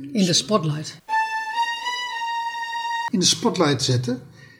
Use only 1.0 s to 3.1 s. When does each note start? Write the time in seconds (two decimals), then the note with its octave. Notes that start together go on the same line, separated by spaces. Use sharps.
1.10 A5
1.54 A#5
1.84 B5
2.13 A#5